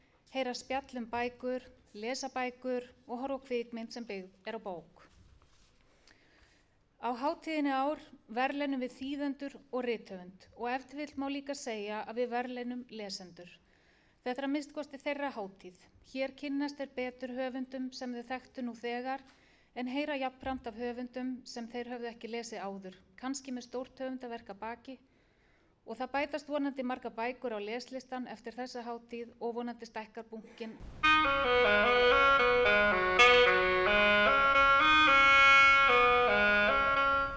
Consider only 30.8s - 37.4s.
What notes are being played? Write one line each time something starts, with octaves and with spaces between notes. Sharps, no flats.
D#4
C#4
B3
G#3
B3
C#4
B3
G#3
F#3
B3
F#3
G#3
C#4
C#4
D#4
C#4
B3
G#3
C#4
C#4